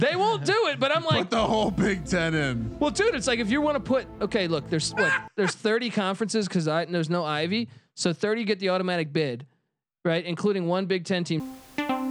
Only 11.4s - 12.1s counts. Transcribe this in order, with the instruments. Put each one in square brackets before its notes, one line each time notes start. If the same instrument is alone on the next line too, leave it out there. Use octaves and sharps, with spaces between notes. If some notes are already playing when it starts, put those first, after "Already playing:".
Already playing: [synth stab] C4
D4
C4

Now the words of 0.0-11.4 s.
they won't do it, but I'm like, Put the whole Big Ten in. well, dude, it's like if you want to put, okay, look, there's what, there's 30 conferences because I there's no Ivy, so 30 get the automatic bid, right, including one Big Ten team.